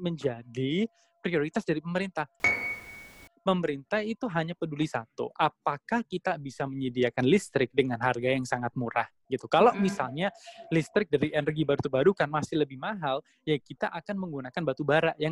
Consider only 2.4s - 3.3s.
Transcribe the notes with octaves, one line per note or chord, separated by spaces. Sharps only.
C#7